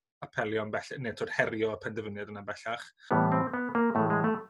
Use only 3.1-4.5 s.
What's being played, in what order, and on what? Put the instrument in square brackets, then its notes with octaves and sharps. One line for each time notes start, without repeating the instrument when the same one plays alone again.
[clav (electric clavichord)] A2 E3 G3 B3
C4
B3
A#3
A2 E3 G#3 A3
G#3
A3